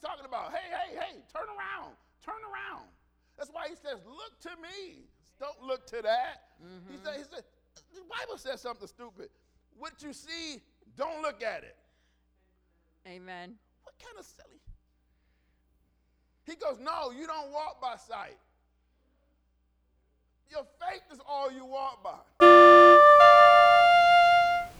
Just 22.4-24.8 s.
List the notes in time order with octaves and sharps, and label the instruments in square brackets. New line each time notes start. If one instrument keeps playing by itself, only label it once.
[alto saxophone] F4 [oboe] D5
[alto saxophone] F5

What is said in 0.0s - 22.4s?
talking about? Hey, hey, hey, turn around. Turn around. That's why he says, look to me. Don't look to that. He said, he said, the Bible says something stupid. What you see, don't look at it. Amen. What kind of silly? He goes, No, you don't walk by sight. Your faith is all you walk by.